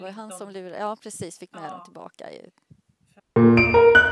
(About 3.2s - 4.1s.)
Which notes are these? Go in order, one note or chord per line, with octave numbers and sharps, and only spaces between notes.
A#2
D7
A#4
F#6